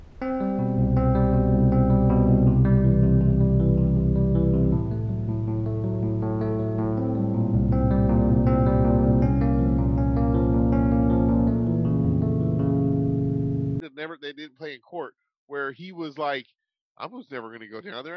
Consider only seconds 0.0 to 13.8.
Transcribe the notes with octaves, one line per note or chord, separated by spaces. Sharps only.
C4
G3
B2
C2
C4
G3
B2
C2
C4
G3
B2
C2
C3
G3
E3
C3
C3
G3
E3
C3
C3
G3
E3
C3
A2
A3
F#3
A2
A2
A3
F#3
A2
A2
A3
F#3
A2
C4
G3
A#2
C2
C4
G3
A#2
C2
C4
G3
A#2
C2
C#4
A#3
F3
A#2
C#4
A#3
F3
A#2
C#4
A#3
F3
A#2
A3
E3
C#3
F2
A3
E3
C#3